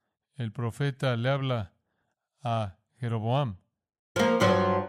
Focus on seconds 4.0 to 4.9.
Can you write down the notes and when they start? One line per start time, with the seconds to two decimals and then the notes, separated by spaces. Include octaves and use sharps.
4.16 F3 A#3
4.40 G2 F3 F#3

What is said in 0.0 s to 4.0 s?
el profeta le habla a Jeroboam